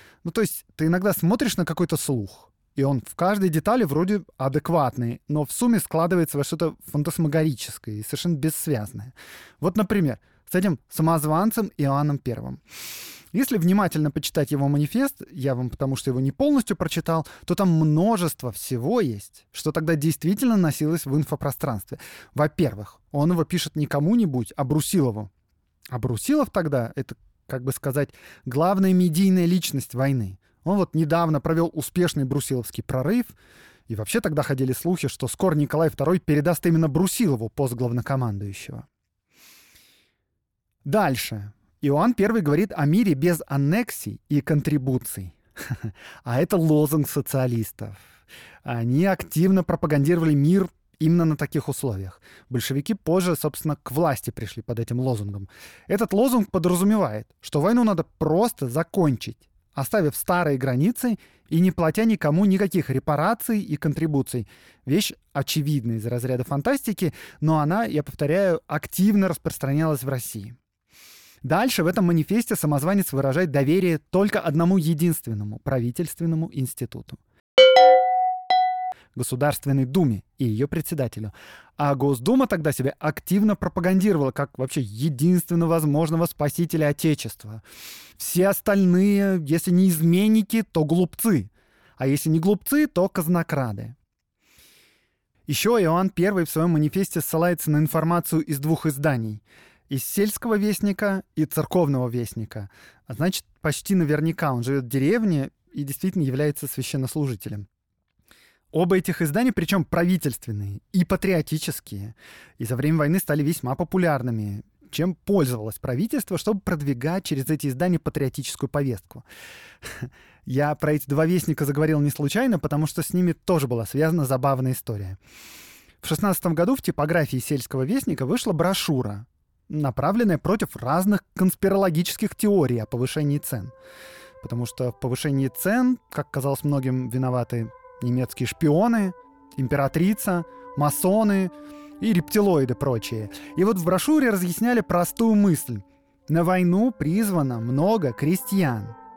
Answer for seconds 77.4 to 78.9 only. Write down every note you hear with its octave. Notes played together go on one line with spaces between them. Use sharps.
C5
F#5
F#5